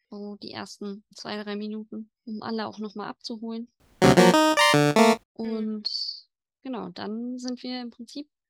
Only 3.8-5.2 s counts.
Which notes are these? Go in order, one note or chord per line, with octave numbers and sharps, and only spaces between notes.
D2 C3 F#3
F3 F#3 A#3
D#4
D5 A#5 C6
D3
A3 A#3